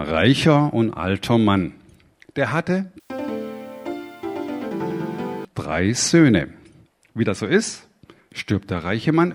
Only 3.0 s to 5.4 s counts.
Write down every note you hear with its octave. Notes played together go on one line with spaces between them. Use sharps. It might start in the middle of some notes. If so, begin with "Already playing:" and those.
C4
D4
A3 C4
D4 F4
E4 G4
D4 F4
B3 D4
A3 C4
E3 G3
D3 F3
E3 G3
F3 A3
G3 B3